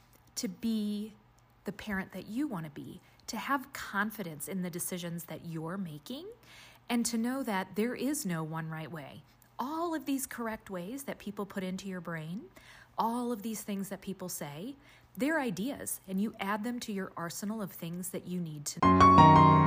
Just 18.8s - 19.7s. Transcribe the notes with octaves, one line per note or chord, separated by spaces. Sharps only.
F#2 C6
C#6
D#3 A#5
C6